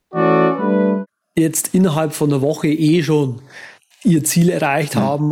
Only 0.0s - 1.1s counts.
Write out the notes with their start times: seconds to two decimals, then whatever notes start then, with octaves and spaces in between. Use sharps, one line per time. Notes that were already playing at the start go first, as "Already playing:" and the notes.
0.14 E3 A3 C#4 F#4 A4 D5
0.57 G3 A3 D4 B4